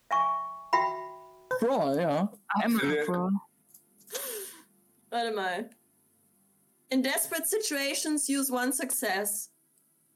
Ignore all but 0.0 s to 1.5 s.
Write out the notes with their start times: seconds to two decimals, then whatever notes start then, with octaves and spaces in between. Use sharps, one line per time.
0.11 E5 G#5 C#6
0.73 F#4 E5 G5 B5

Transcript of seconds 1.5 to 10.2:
Brawl, ja. Einmal Äh, Bro. Warte mal. In desperate situations, use one success.